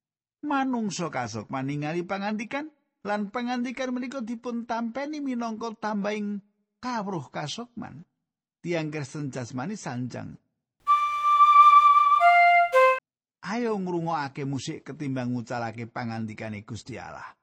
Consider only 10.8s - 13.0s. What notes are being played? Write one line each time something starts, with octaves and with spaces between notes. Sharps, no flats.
D6
F5
C5